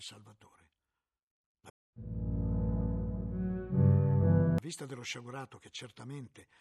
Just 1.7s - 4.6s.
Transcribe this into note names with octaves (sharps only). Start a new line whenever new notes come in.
A1 F#2
F#3
G2 C#3
G1 E3